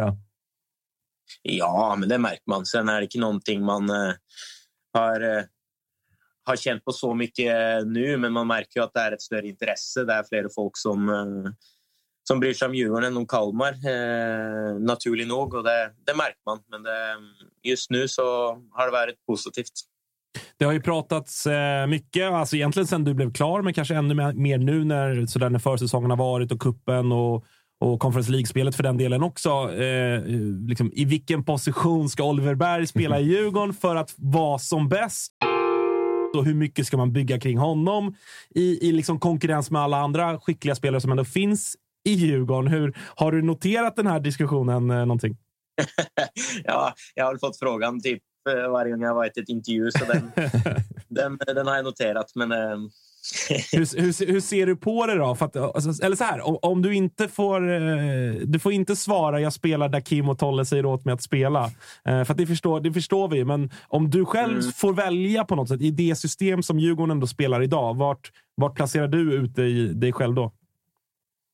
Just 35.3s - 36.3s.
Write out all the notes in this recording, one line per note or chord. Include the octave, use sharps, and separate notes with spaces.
F4 G4 A4 A#4 G#5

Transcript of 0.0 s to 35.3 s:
Då? Ja, men det märker man. Sen är det inte någonting man eh, har, eh, har känt på så mycket eh, nu, men man märker ju att det är ett större intresse. Det är flera folk som, eh, som bryr sig om Djurgården än om Kalmar, eh, naturligt nog. Och det, det märker man. Men det, just nu så har det varit positivt. Det har ju pratats eh, mycket, alltså egentligen sen du blev klar, men kanske ännu mer- nu när, så där när försäsongen har varit och kuppen och, och Conference League-spelet för den delen också. Eh, liksom, I vilken position ska Oliver Berg spela i Djurgården för att vara som bäst